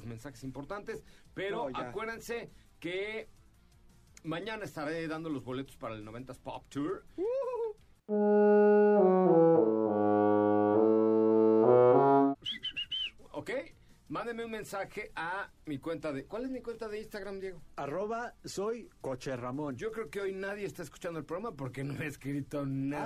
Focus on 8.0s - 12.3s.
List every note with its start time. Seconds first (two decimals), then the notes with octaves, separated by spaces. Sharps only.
8.10 G#3
8.99 F#3
9.28 E3
9.57 A2
9.87 G#2
10.75 A2
11.64 B2
11.93 C#3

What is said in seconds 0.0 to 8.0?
mensajes importantes, pero No, acuérdense que mañana estaré dando los boletos para el 90s Pop Tour.